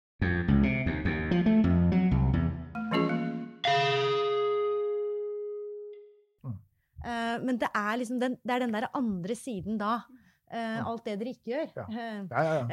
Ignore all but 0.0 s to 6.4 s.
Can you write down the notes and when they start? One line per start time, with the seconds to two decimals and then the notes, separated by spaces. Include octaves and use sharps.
0.21 F2
0.48 C#2
0.63 C3
0.86 D#2
1.05 D#2
1.31 F3
1.46 A3
1.64 F2
1.92 F#3
2.11 C2
2.33 E2
2.75 A3
2.91 E3 F3 G3 C#4 F4 G#4
3.09 A#3
3.65 G#4 F5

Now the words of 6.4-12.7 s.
Mm. Uh, men det er liksom den, det er den der andre siden da. Mm. alt det dere ikke gjør. Ja. Eh, Ja, ja, mm.